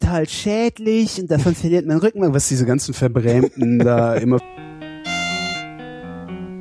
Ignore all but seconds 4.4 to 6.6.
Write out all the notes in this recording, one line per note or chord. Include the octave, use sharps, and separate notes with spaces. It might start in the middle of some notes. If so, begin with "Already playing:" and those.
Already playing: F#4
D#3
D#4
F2 F5
F#3
D#3
B3
F2
F#3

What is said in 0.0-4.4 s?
total schädlich und davon verliert man Rücken, was diese ganzen Verbrämten da immer